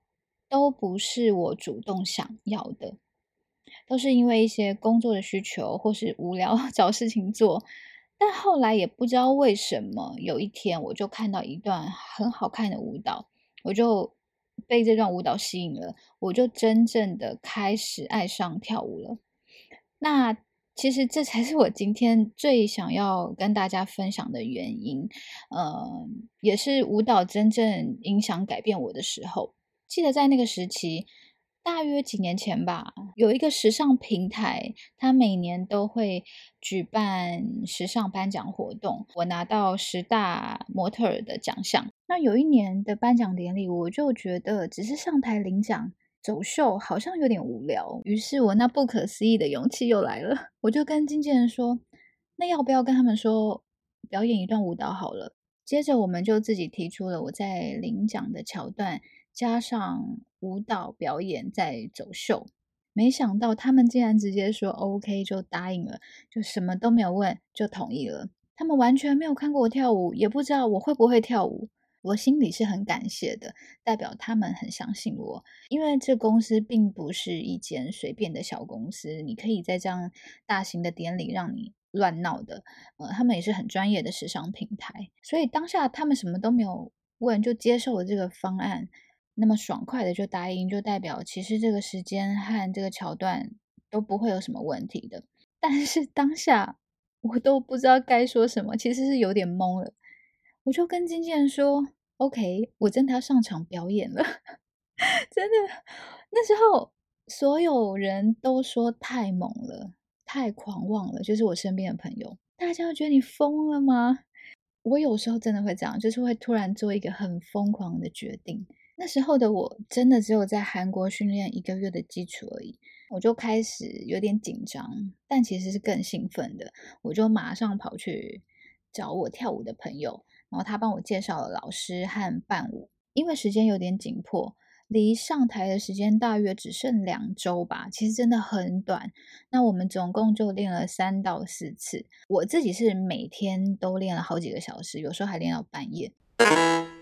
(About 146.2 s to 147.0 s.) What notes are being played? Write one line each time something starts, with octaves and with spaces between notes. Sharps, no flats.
A#3
G#3
D#3
E3